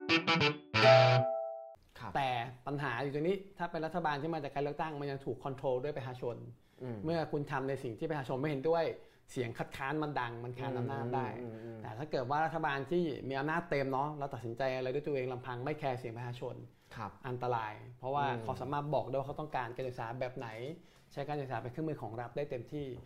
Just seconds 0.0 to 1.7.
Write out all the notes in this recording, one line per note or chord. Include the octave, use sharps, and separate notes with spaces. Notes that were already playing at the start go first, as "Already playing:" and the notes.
Already playing: D4 F#4
E3
E3
D3
A2
B2 A4 E5 G5